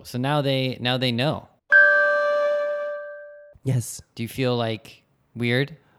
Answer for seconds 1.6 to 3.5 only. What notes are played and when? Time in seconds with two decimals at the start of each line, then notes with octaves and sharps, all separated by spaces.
1.72 D5 G6 G#6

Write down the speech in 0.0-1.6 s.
So now they now they know.